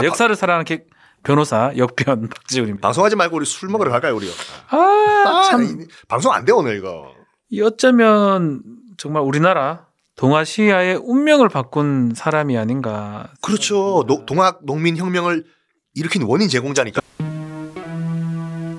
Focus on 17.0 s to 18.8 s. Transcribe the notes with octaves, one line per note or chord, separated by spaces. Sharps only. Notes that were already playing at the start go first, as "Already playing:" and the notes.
D#3
F#3
E3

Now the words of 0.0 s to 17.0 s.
아, 역사를 사랑하는 게 변호사 역변 박지훈입니다. 방송하지 말고 우리 술 먹으러 갈까요, 우리요? 아, 아 참. 방송 안 돼, 오늘 이거. 어쩌면 정말 우리나라 동아시아의 운명을 바꾼 사람이 아닌가. 그렇죠. 노, 동학 농민 혁명을 일으킨 원인 제공자니까.